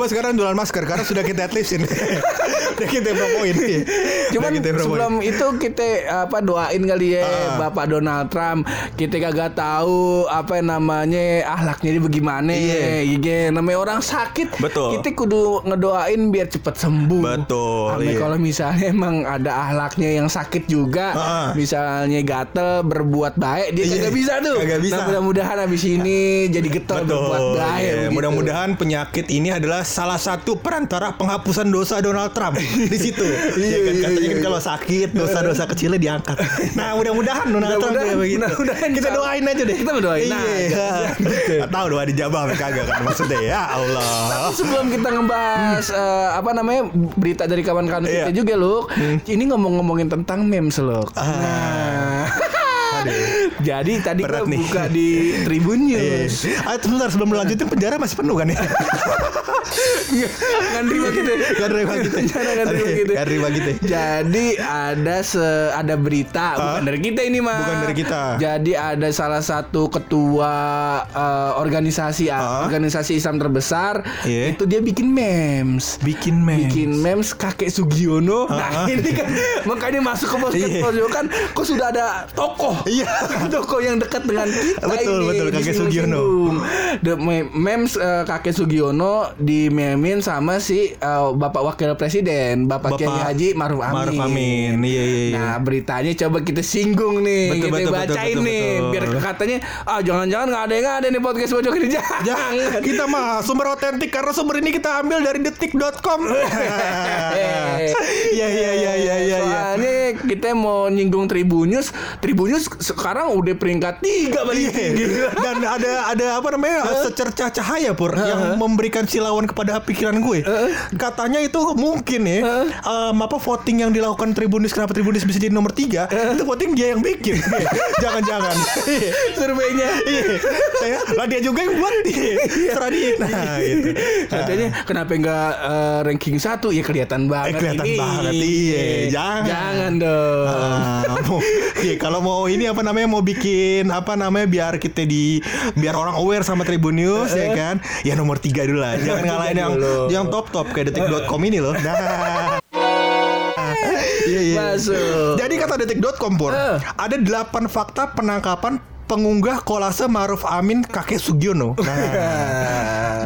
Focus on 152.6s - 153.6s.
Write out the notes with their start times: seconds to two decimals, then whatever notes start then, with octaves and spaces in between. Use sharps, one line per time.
152.74 F3 D#4 B4 C#5 F#5